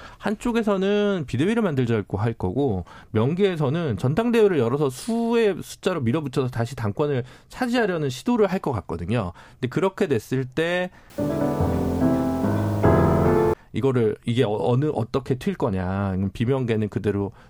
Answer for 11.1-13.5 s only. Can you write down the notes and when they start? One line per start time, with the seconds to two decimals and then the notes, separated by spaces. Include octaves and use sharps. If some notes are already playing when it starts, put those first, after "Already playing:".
11.18 E1 E2 D3 D4
11.29 E4
11.41 B3 D4
11.59 F1 F2 C3
12.01 E2 C3 E3 C4 E4
12.42 G#1 G#2 E3
12.83 F1 E2 D3 F3 E4 G#4
13.24 E2 B2 F4 A4
13.35 A4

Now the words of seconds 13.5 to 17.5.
이거를 이게 어- 어느 어떻게 튈 거냐 비명계는 그대로